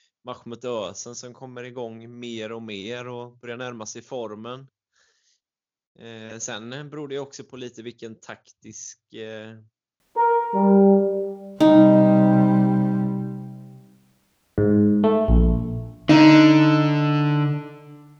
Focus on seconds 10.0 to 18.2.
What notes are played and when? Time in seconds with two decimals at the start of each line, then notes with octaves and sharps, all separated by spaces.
10.16 A#4
10.54 G3
11.60 C3 G3 D#4
14.58 G#2
15.04 A3
15.28 A#1
16.09 D3 D#4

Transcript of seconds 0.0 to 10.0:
Mahmut Ösen som kommer igång mer och mer och börjar närma sig formen. Eh, sen beror det också på lite vilken taktisk, eh,